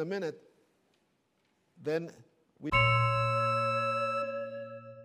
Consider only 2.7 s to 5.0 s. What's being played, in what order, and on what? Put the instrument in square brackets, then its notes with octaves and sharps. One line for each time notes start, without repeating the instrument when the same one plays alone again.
[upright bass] A#2 [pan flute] C#5 [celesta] C6 C#7 F7 [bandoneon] E6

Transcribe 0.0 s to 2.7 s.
minute, then we